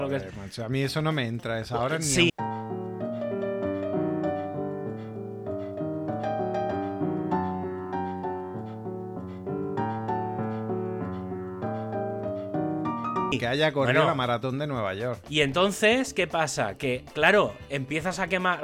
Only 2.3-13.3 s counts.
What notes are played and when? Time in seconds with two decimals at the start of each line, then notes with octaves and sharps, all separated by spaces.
2.38 A2 G5 A#5
2.70 F#3
3.00 A#2 D#5
3.21 D5
3.31 G3
3.42 D5
3.62 G2 D5
3.83 D#5
3.93 D#3 F#3
4.23 G2 D5 F#5
4.54 D3 G3
4.86 A2
5.15 G3
5.46 G2 D#5
5.77 D#3 G3 D#5
6.08 A2 D5 F#5
6.23 D#5 G5
6.39 F#3
6.54 D#5 G5
6.69 G2 D#5 G5
7.00 D#3 F#3
7.31 F#2 F#5 A5
7.63 F#3
7.93 F#2 G5 A#5
8.23 F#3 F#5 A5
8.54 A2
8.85 F#3
9.16 F#2
9.46 D3 G3
9.77 A2 G5 A#5
10.08 F#3 F#5 A5
10.38 A2
10.69 F#3
11.01 F#2
11.31 F#3
11.62 A2 D#5 G5
11.92 G3 D#5 G5
12.23 G2 D#5
12.54 D#3 F#3 D5 F#5
12.84 A#2 A#5 D6
13.04 D#6
13.16 F#3 A#5 D6